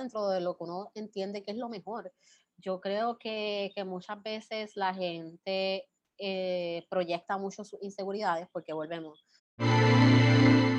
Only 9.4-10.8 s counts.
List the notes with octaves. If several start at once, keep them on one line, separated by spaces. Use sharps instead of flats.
A#2 C4 D4 A4 B5 C7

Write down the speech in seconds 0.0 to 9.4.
Dentro de lo que uno entiende que es lo mejor. Yo creo que, que muchas veces la gente eh, proyecta mucho sus inseguridades, porque volvemos,